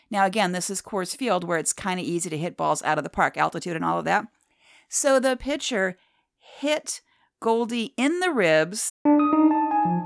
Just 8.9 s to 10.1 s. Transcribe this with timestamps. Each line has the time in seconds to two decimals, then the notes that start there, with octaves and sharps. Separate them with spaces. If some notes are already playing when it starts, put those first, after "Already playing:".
9.05 D4
9.19 D#6
9.33 D#4
9.51 A5
9.71 G#5
9.85 F3